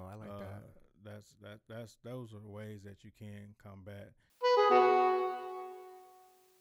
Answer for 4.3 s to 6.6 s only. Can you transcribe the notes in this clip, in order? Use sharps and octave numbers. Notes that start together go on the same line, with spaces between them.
B4
G#4
B3 F#4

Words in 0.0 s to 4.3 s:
I like uh, that. That's that that's those are ways that you can combat